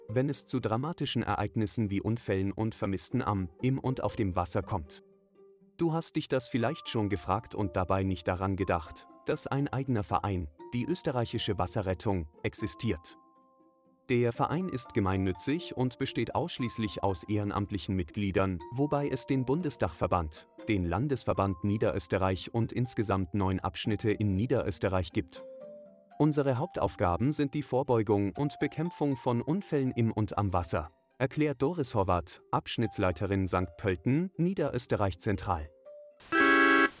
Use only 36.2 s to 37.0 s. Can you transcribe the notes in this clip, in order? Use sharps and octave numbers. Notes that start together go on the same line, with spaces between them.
C#4 E4 G4 G#4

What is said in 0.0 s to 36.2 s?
wenn es zu dramatischen Ereignissen wie Unfällen und Vermissten am, im und auf dem Wasser kommt? Du hast dich das vielleicht schon gefragt und dabei nicht daran gedacht, dass ein eigener Verein, die österreichische Wasserrettung, existiert. Der Verein ist gemeinnützig und besteht ausschließlich aus ehrenamtlichen Mitgliedern, wobei es den Bundesdachverband, den Landesverband Niederösterreich und insgesamt neun Abschnitte in Niederösterreich gibt. Unsere Hauptaufgaben sind die Vorbeugung und Bekämpfung von Unfällen im und am Wasser, erklärt Doris Horvath, Abschnittsleiterin St. Pölten, Niederösterreich Zentral.